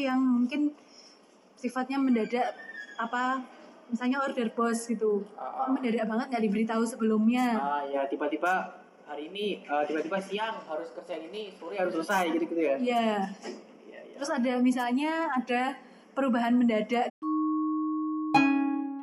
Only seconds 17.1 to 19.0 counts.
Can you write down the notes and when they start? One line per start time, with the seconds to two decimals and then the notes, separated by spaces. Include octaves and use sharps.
17.22 D#4 C#6
18.34 C#4 G#5